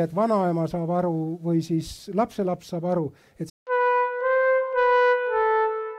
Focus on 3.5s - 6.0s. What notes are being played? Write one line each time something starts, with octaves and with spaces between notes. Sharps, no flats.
B4
C5
B4
A4